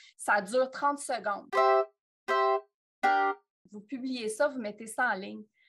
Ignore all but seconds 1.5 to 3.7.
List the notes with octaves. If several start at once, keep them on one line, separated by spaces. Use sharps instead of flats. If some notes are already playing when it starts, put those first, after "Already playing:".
G4 C5 E5
G4 C5 E5
D4 G4 A#4